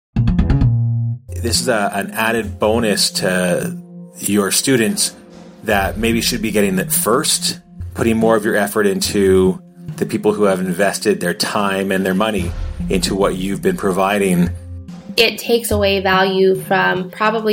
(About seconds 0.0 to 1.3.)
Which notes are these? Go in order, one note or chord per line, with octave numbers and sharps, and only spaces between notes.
A#2
F3
E2
C#3
A#2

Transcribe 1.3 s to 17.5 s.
this is a, an added bonus to your students that maybe should be getting it first, putting more of your effort into the people who have invested their time and their money into what you've been providing it takes away value from probably